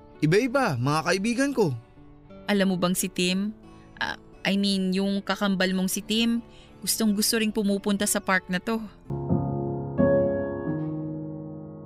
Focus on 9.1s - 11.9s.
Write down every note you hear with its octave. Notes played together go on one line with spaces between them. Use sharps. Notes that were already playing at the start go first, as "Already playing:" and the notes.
Already playing: C#2 C#3 F3
C#2 C#3 F3
C#2 C#3 F3 C#5
D#3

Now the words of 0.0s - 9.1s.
Iba-iba, mga kaibigan ko. Alam mo bang si Tim? Ah, I mean, yung kakambal mong si Tim, gustong gusto ring pumupunta sa park na to.